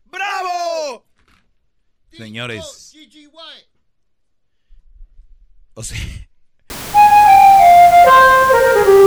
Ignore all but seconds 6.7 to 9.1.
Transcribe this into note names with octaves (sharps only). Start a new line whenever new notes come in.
G#5
G#5
G5
F5
F5
C5
A#4
A#4
G#4
G4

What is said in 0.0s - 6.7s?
¡Bravo! Señores, O sea,